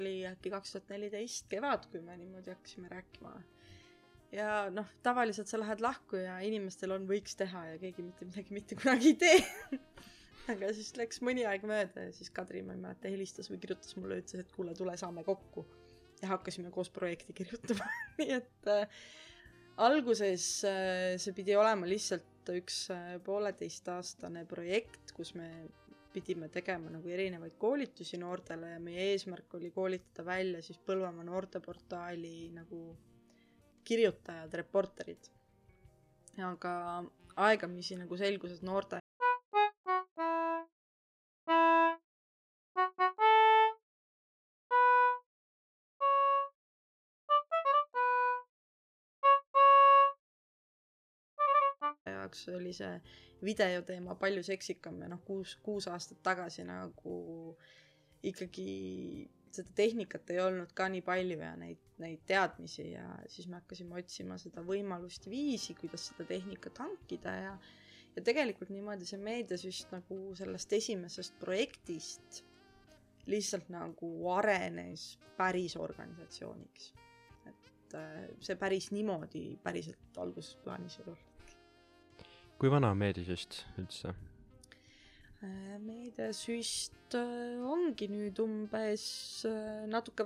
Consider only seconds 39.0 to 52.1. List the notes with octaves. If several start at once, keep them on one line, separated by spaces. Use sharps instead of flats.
B4
G#4
F#4
E4
E4
F#4
F#4
A4
B4
C#5
D5
E5
C#5
D5
B4
C#5
C#5
D5
C#5
D5
C#5
D4